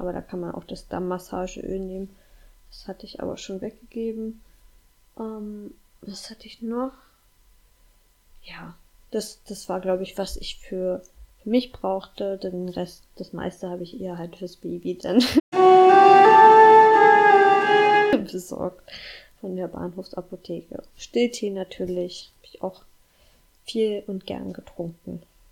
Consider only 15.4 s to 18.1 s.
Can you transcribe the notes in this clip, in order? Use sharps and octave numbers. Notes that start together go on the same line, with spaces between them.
F#4
G4
A4
G#4
G4
G#4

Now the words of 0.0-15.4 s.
Aber da kann man auch das Dammmassageöl nehmen. Das hatte ich aber schon weggegeben. Ähm, was hatte ich noch? Ja, das, das war, glaube ich, was ich für, für mich brauchte. Den Rest, das meiste habe ich eher halt fürs Baby dann